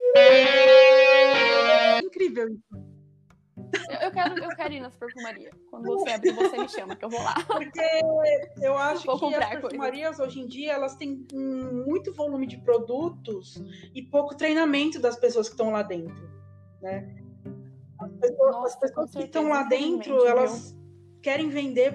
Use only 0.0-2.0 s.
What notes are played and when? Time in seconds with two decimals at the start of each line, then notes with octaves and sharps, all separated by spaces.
0.01 B4
0.12 B3 C#5
0.23 C5
0.30 C4
0.45 C#4 C5
0.67 C#4
1.34 A#3 C5
1.46 C#5
1.67 D#5
1.79 E5